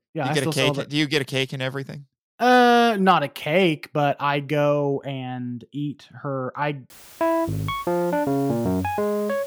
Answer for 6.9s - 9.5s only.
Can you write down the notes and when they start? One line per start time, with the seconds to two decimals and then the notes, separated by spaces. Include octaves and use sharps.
7.21 E4
7.48 G#1
7.68 C#6
7.87 F3
8.13 D4
8.27 C#3
8.50 A#2
8.65 F#2
8.85 G#5
8.98 G#3
9.30 C#5